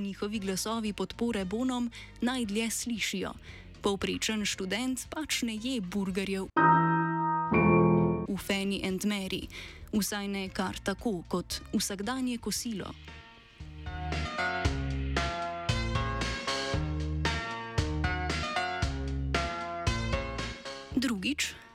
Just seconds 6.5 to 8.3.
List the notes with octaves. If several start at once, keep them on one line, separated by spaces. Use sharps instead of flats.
E3 A#5 D#6 E6 G6 A#6
E1 F3 A4 C#6 D7